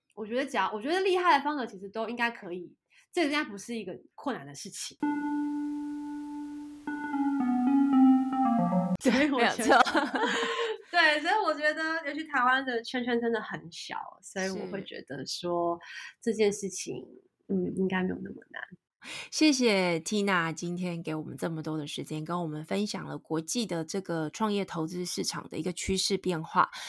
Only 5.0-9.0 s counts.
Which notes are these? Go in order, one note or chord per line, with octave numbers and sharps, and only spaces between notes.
D4
D4
D4
C#4
B3
C#4
C4
C4
A#3
F3
F#3